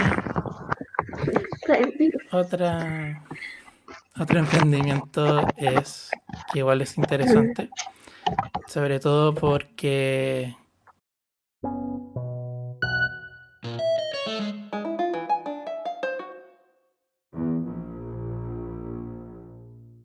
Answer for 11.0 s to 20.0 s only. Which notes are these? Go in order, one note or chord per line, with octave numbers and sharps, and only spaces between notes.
F#1 B3 C#4
B2
B1 E2 B2 F#6
A#2
E5
D#5
C#5
A3
G#3
G#3
E4
F4
E3
G#5
D4
E5
F5
C5
F#4
E2
A#1